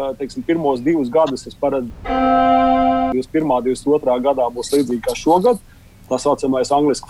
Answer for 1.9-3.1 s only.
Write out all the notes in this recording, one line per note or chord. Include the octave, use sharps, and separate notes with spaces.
C4 F5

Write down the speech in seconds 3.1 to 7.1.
21. un 22. gadā būs līdzīgi kā šogad. Tā saucamais angļuiski